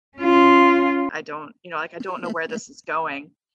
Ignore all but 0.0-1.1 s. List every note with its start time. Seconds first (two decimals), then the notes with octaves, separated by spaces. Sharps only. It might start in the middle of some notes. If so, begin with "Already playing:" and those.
0.17 C#4 F4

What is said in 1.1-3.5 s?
I don't, you know, like I don't know where this is going.